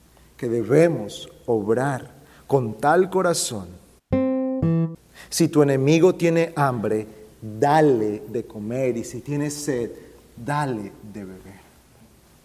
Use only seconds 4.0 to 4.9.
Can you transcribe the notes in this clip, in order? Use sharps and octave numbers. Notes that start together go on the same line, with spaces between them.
C4
E3